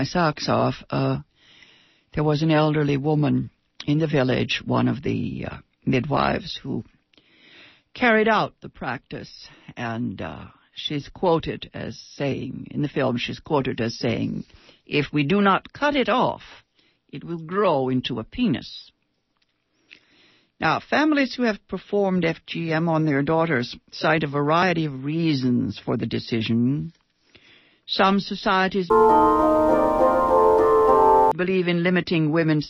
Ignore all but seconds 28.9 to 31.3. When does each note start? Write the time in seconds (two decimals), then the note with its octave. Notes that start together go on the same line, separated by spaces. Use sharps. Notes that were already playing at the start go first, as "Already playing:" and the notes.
Already playing: A#3 F4 A4
29.09 D#4 A#4 D#5
29.39 D#4 A#4 F5
29.68 C4 F4 A#4 D5
29.98 C4 F4 C5 D#5
30.28 D4 A4 C5
30.58 D4 F4 A4 D#5
30.87 C4 G4 A#4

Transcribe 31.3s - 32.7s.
believe in limiting women's